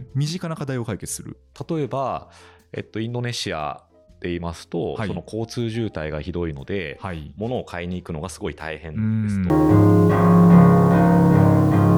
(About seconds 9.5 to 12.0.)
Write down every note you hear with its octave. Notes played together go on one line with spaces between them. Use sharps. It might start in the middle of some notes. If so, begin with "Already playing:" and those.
Already playing: D#2 D#3 C#4 F4 G#4
G#2 F3 G#3
G#1 G#2 F3 C#4
C#2 C#3 F3 G#3 C#4
C#2 C#3 A#3 D#4
G#1 G#2 G#3
G#2 F3 C#4 F4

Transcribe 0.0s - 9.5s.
身近な課題を解決する。例えば、えっと、インドネシアで言いますと、はいその交通渋滞がひどいので、はい。物を買いに行くのがすごい大変ですと。